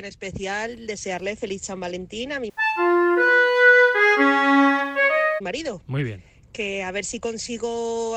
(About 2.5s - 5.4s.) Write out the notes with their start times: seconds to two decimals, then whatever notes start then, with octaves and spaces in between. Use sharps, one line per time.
2.59 A5
2.78 F4
3.17 B4
3.95 G#4
4.17 C#4
4.96 C#5
5.10 D#5